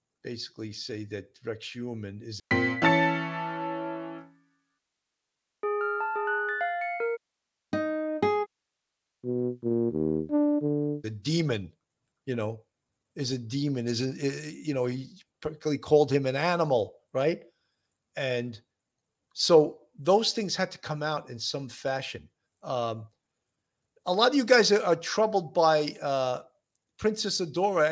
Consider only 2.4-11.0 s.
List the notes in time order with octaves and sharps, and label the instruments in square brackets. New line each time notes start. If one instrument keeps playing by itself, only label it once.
[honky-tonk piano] A#2 C4 B6
E3 C#4 A5 A6 C#7
[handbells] G#4
F6
A5
G#4
F#6
A6
F5
C#7
A#4
[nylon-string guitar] D#4
G#4
[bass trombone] B2
A#2
D#2
D4
D3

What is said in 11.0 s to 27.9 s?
a demon, you know, is a demon, is a, you know, he practically called him an animal, right? And so those things had to come out in some fashion. Um, a lot of you guys are, are troubled by uh, Princess Adora,